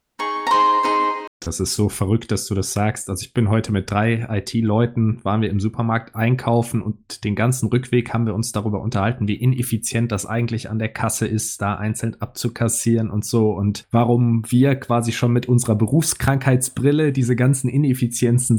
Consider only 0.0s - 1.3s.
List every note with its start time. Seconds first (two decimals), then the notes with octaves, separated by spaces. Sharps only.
0.19 D#4 G#4 C#6
0.47 A#5
0.51 D#4 G#4 C5 C6
0.83 D#4 G#4 C5